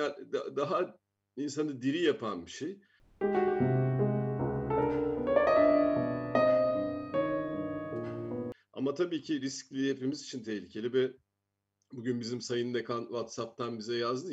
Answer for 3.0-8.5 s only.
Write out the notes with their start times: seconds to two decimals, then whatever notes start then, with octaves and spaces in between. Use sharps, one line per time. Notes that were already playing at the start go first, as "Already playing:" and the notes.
3.21 G#3 G4
3.35 F#4
3.48 G4
3.60 C3
3.99 G#3
4.39 C#2
4.70 A4
4.77 D4 A#4
5.17 B3
5.27 C#5
5.36 D5
5.47 D#5
5.56 D4 E5
5.96 B2
6.35 C4 D#5
6.74 G2
7.13 D#3 C#5
7.52 G2
7.92 A#2
8.31 B3